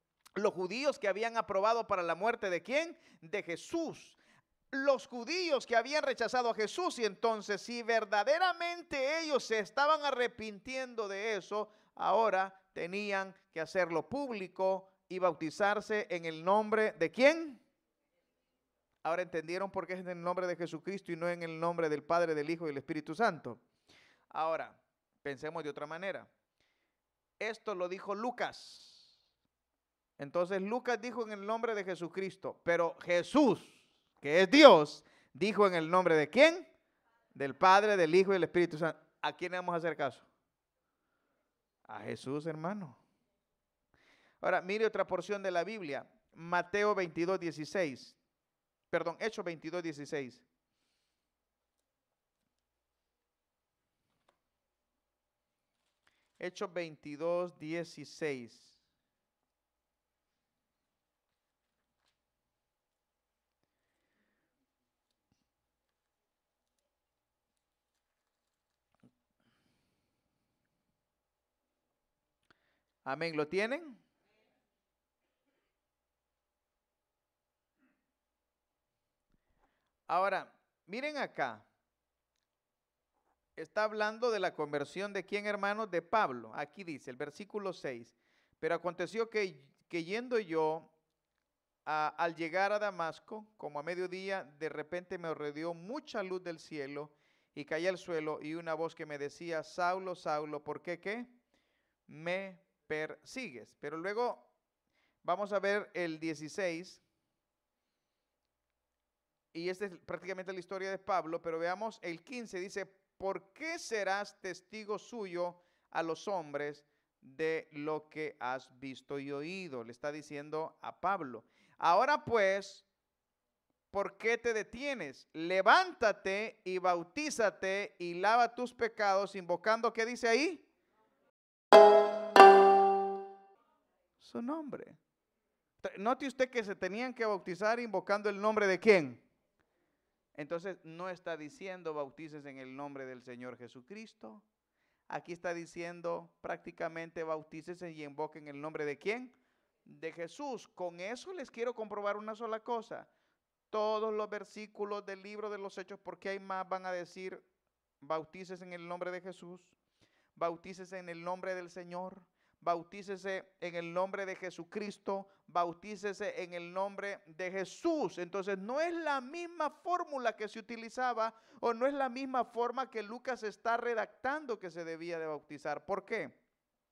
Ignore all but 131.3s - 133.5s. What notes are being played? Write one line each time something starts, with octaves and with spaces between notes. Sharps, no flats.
G#3 E5
G3 G4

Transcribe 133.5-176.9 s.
Su nombre. Note usted que se tenían que bautizar invocando el nombre de quién? Entonces no está diciendo bautices en el nombre del Señor Jesucristo. Aquí está diciendo prácticamente bautices y invoquen el nombre de quién? De Jesús. Con eso les quiero comprobar una sola cosa. Todos los versículos del libro de los Hechos, porque hay más, van a decir bautices en el nombre de Jesús, bautices en el nombre del Señor, bautícese en el nombre de Jesucristo, bautícese en el nombre de Jesús. Entonces no es la misma fórmula que se utilizaba o no es la misma forma que Lucas está redactando que se debía de bautizar. ¿Por qué?